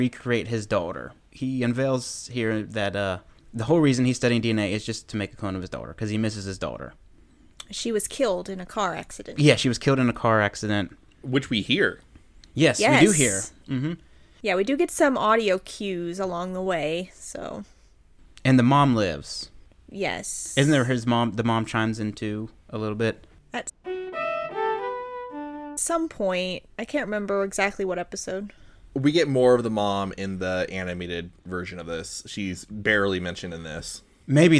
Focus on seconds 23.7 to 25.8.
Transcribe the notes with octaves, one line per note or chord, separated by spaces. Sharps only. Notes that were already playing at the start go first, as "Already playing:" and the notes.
F#4
D#5 E5
G4 A4
B4
D4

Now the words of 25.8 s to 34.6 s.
some point, I can't remember exactly what episode. We get more of the mom in the animated version of this. She's barely mentioned in this. Maybe